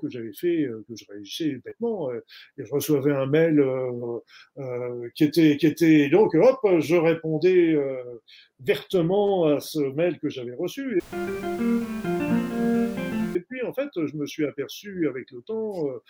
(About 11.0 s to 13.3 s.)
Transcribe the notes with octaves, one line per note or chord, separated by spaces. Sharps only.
G3 F4
G4
G3
F4
G3 A#3
G3 A3
F3 F4
D4
F3 A#3
C4
G3 A#3
G3
F3 C4
A3
F3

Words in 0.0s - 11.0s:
que j'avais fait, euh, que je réagissais bêtement. Euh, et je recevais un mail euh, euh, qui était, qui était, donc hop, je répondais vertement à ce mail que j'avais reçu.